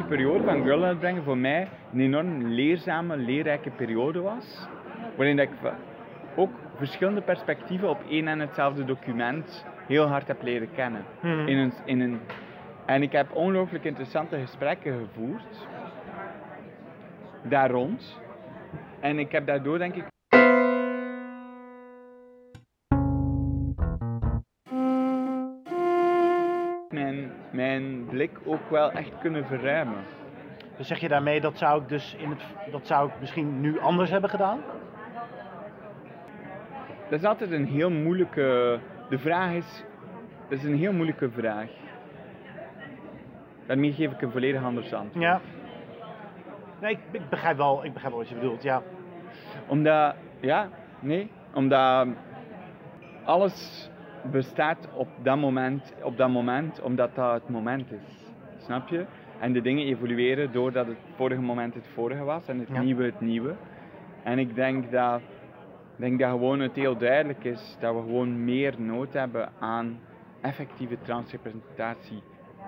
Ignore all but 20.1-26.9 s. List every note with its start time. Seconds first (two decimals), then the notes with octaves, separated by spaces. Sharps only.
20.33 B3 C5 E5 F5
22.92 A1 E2 C3 C#4
23.78 D#1 B1 E2
24.01 A#2
24.22 A1 D2 A#2
24.70 C4
25.71 F4